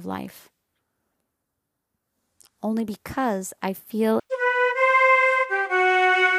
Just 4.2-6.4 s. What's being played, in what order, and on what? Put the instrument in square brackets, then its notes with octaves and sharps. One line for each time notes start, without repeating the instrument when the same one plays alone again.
[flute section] C5
B4
C5
G4
F#4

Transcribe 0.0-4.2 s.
of life. Only because I feel